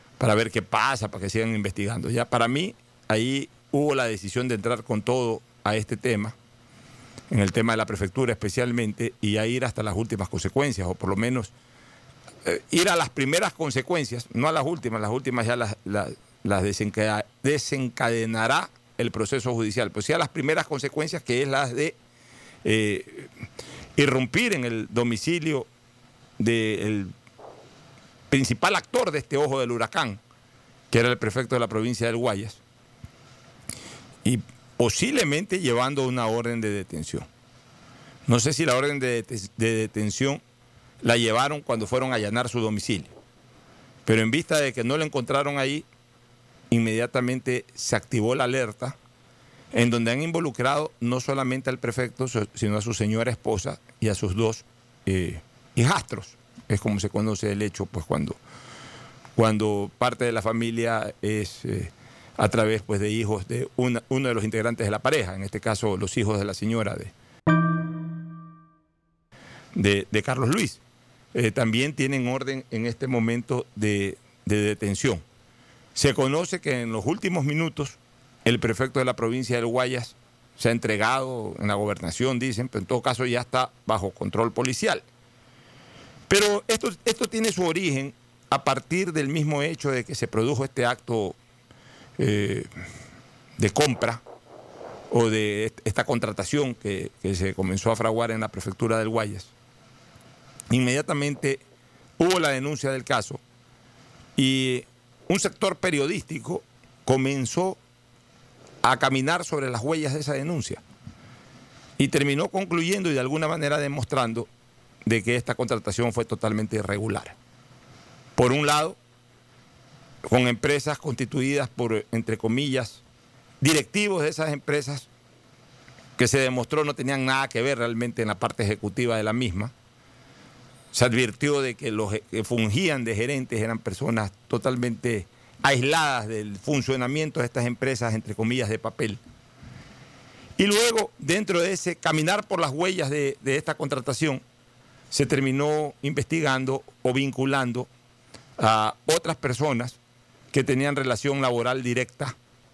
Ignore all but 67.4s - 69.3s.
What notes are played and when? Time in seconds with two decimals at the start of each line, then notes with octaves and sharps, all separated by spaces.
67.47 E3 D#4 D6 G6